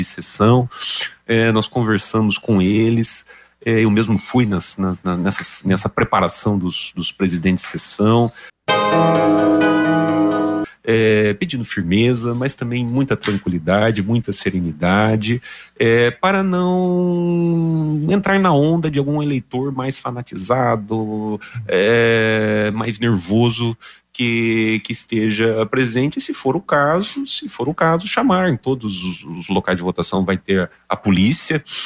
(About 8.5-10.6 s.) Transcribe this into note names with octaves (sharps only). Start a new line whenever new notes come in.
G#3 C5
E3
G#2
B3
G#3 B4
E3
G#2
B3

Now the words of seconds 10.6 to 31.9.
é, pedindo firmeza, mas também muita tranquilidade, muita serenidade, é, para não entrar na onda de algum eleitor mais fanatizado, é, mais nervoso, que, que, esteja presente, se for o caso, se for o caso, chamar em todos os, os, locais de votação. Vai ter a polícia,